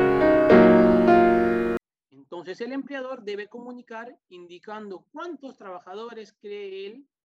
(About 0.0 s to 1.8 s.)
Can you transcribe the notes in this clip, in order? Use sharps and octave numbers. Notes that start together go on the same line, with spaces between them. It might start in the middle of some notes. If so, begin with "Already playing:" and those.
Already playing: C#3 G#3 F#4 A#4
D#4
A#2 F#3 A#3 D#4
F4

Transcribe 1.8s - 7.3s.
Entonces el empleador debe comunicar indicando cuántos trabajadores cree él